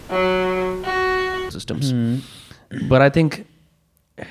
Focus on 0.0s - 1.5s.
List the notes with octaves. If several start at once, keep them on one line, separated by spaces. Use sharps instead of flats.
F#3
F#4